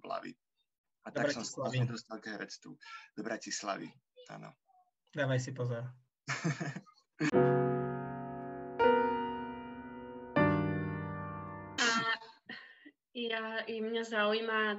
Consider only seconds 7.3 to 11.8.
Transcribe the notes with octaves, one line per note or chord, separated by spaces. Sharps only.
C#3 F#3 B3
A#4
B3 B4
G2 D#3 F#3 D4 D5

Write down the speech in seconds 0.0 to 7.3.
Blavy. A do tak som sa vlastne dostal k herectvu do Bratislavy, áno. Dávaj si pozor.